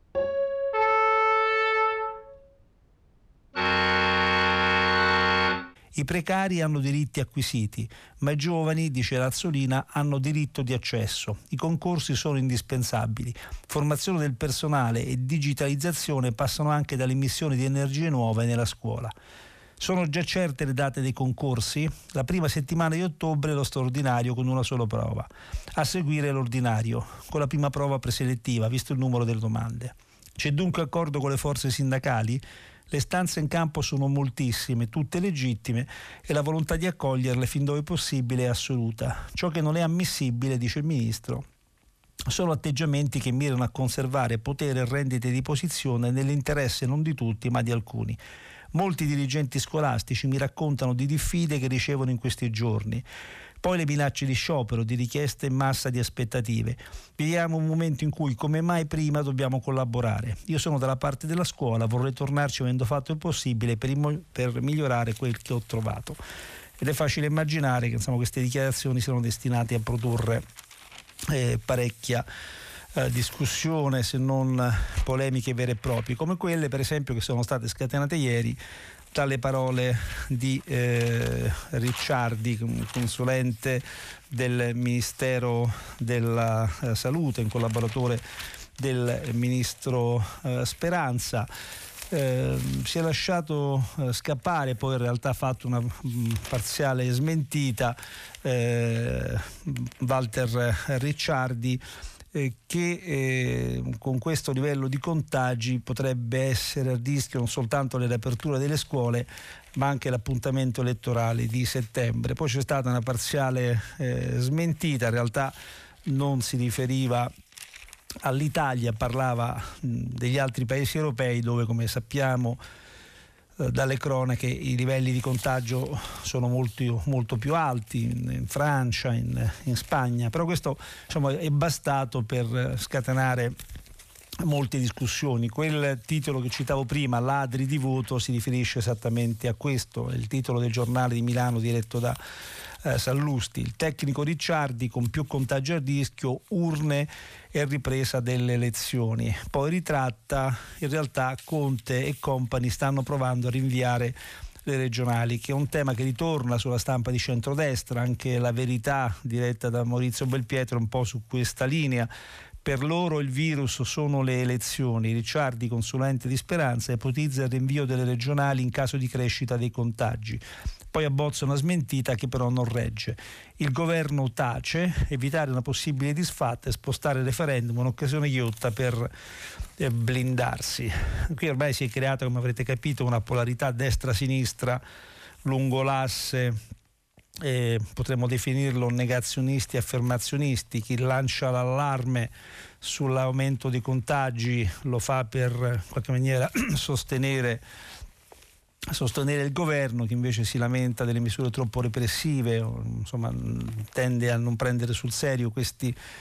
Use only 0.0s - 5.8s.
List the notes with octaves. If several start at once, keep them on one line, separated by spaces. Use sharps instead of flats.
C#5
A4
F2 F#3 F#4 A#4 A5 F#6